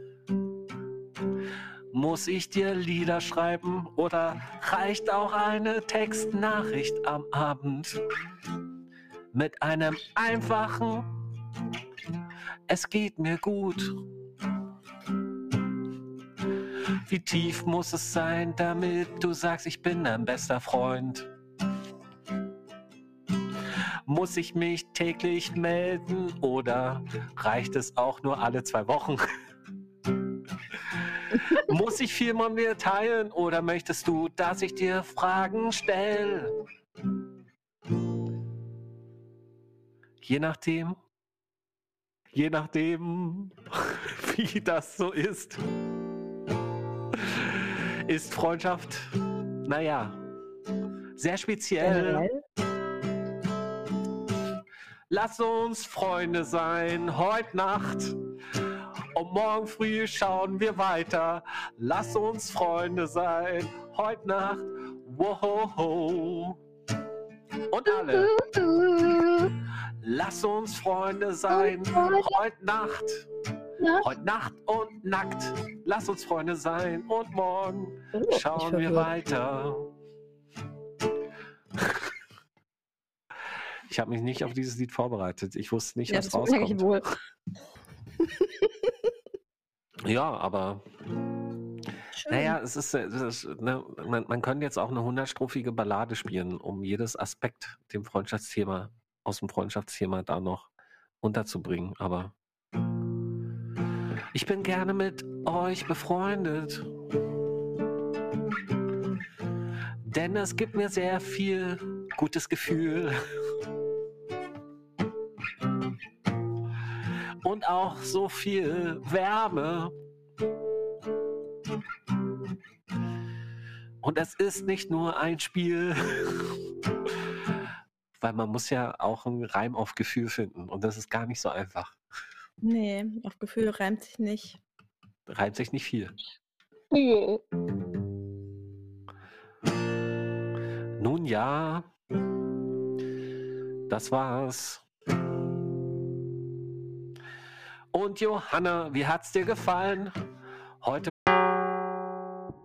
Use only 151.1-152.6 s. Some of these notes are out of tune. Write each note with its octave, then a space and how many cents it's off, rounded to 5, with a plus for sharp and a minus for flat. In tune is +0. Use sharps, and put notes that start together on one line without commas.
F#3 +0 G4 +40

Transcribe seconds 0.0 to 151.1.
Muss ich dir Lieder schreiben oder reicht auch eine Textnachricht am Abend? Mit einem einfachen Es geht mir gut. Wie tief muss es sein, damit du sagst, ich bin dein bester Freund? Muss ich mich täglich melden oder reicht es auch nur alle zwei Wochen? Muss ich viel mal mir teilen oder möchtest du, dass ich dir Fragen stelle? Je nachdem, je nachdem, wie das so ist, ist Freundschaft, naja, sehr speziell. Lass uns Freunde sein, heute Nacht. Und morgen früh schauen wir weiter. Lass uns Freunde sein, heute Nacht. Wow. Und alle. Lass uns Freunde sein, heute Nacht. Heute Nacht und nackt. Lass uns Freunde sein und morgen Oh, schauen wir weiter. Ich habe mich nicht auf dieses Lied vorbereitet. Ich wusste nicht, Ja, was merke ich rauskommt. wohl. Ja, aber Schön. naja, es ist, es ist ne, man, man könnte jetzt auch eine hundertstrophige Ballade spielen, um jedes Aspekt dem Freundschaftsthema aus dem Freundschaftsthema da noch unterzubringen. Aber ich bin gerne mit euch befreundet. Denn es gibt mir sehr viel gutes Gefühl. Und auch so viel Wärme. Und es ist nicht nur ein Spiel. Weil man muss ja auch einen Reim auf Gefühl finden. Und das ist gar nicht so einfach. Nee, auf Gefühl reimt sich nicht. Reimt sich nicht viel. Viel. Nun ja, das war's. Und Johanna, wie hat's dir gefallen? Heute